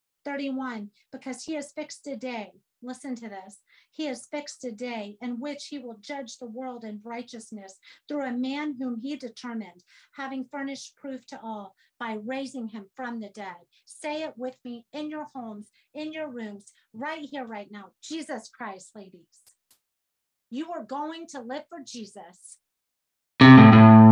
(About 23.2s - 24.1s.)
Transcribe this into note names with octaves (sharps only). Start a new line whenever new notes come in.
C3
A2
A2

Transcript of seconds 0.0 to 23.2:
31, because he has fixed a day. Listen to this. He has fixed a day in which he will judge the world in righteousness through a man whom he determined, having furnished proof to all by raising him from the dead. Say it with me in your homes, in your rooms, right here, right now. Jesus Christ, ladies. You are going to live for Jesus